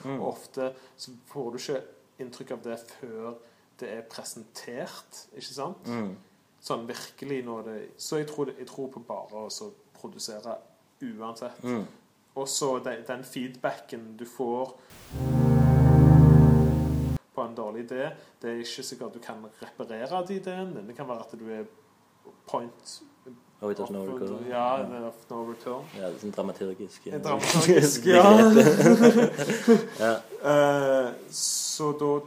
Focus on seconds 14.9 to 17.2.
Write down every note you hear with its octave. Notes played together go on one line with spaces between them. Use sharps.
D#2 C3